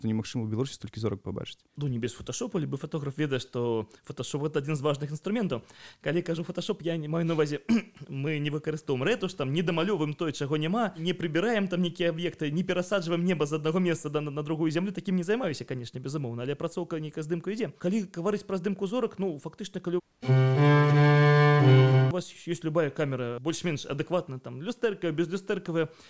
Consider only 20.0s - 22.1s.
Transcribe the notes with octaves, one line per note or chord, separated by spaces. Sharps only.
C3
D3
D3
C3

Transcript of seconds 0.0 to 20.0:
что немагчыма беларусі толькі зорак пабачыць. Ну не без фотошопа либо фотограф ведае что фотошоп это один з важных інструментаў. Калі кажу фотошоп я не маю на увазе мы не выкарыстоўваем рэтуш там не дамалёвым той чаго няма не прыбіраем там нейкія аб'екты не перасаджваем неба з аднаго месца да, на, на другую зямлю таким не займаюся конечно безумоўна але працоўка нейкая здымка ідзе калі гаварыць пра здымку зорак ну фактычна калі у